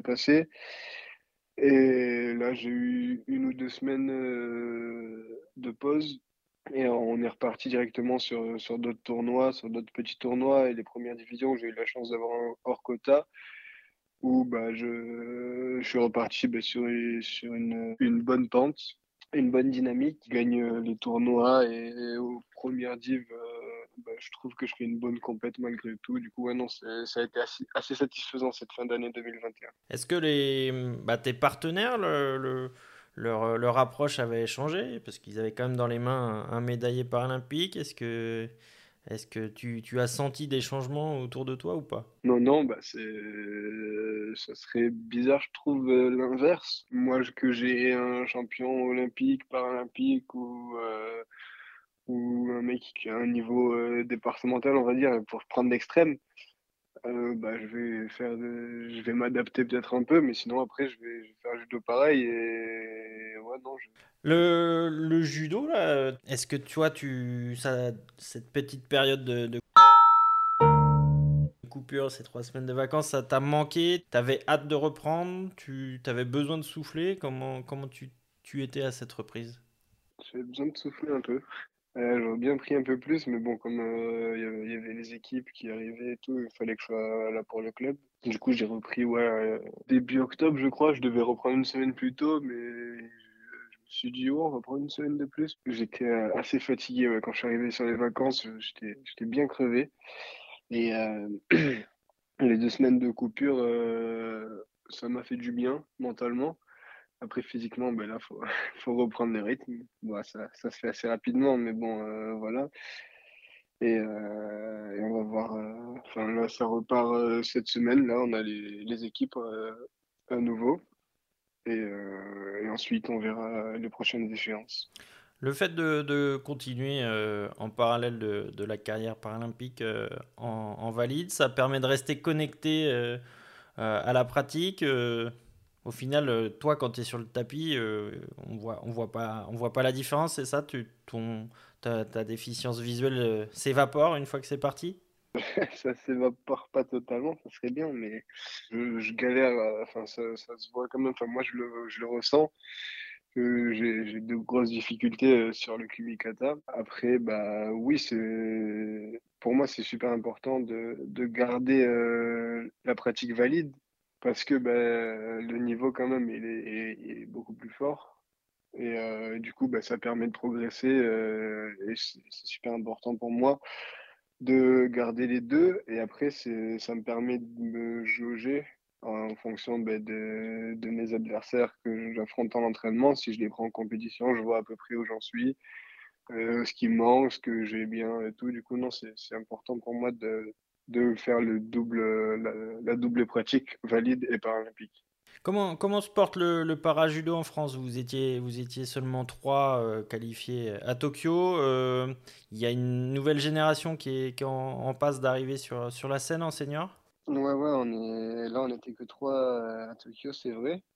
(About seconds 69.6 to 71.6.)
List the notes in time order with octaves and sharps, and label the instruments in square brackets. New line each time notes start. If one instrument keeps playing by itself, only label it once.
[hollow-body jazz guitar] G#5 A#5 [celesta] E6
[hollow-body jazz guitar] D2 A#4 A#5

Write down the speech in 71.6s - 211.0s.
coupure, ces trois semaines de vacances, ça t'a manqué? T'avais hâte de reprendre? Tu avais besoin de souffler? Comment, comment tu, tu étais à cette reprise? J'avais besoin de souffler un peu. Euh, J'aurais bien pris un peu plus, mais bon, comme euh, il y avait les équipes qui arrivaient et tout, il fallait que je sois là pour le club. Du coup, j'ai repris, ouais, euh, début octobre, je crois. Je devais reprendre une semaine plus tôt, mais je, me suis dit, oh, on va prendre une semaine de plus. J'étais euh, assez fatigué ouais, quand je suis arrivé sur les vacances. J'étais, j'étais bien crevé. Et euh, les deux semaines de coupure, euh, ça m'a fait du bien mentalement. Après, physiquement, ben là, faut, faut reprendre les rythmes. Bon, ça, ça se fait assez rapidement, mais bon, euh, voilà. Et, euh, et, on va voir. Euh, enfin, là, ça repart cette semaine. Là, on a les, les équipes à nouveau. Et, ensuite, on verra les prochaines échéances. Le fait de, de continuer en parallèle de, de, la carrière paralympique en, valide, ça permet de rester connecté à la pratique au final, euh, toi, quand tu es sur le tapis, euh, on voit, on voit pas, on voit pas la différence, c'est ça ta, déficience visuelle euh, s'évapore une fois que c'est parti? Ça s'évapore pas totalement, ça serait bien, mais je, galère. Enfin, ça, se voit quand même. Enfin, moi, je le, je le ressens que j'ai de grosses difficultés sur le Kumikata. Après, bah oui, c'est pour moi c'est super important de, de garder la pratique valide parce que ben, le niveau quand même il est, il est beaucoup plus fort. Et euh, du coup ben, ça permet de progresser euh, et c'est super important pour moi de garder les deux. Et après c'est ça me permet de me jauger en fonction ben, de, de mes adversaires que j'affronte en entraînement. Si je les prends en compétition je vois à peu près où j'en suis euh, ce qui manque ce que j'ai bien et tout. Du coup non c'est important pour moi de de faire le double, la, la, double pratique valide et paralympique. Comment, comment se porte le, le para-judo en France? Vous étiez, vous étiez seulement trois euh, qualifiés à Tokyo. Il euh, y a une nouvelle génération qui est, qui est en, en, passe d'arriver sur, sur la scène en senior? Ouais, ouais, on est, là on n'était que trois à Tokyo, c'est vrai.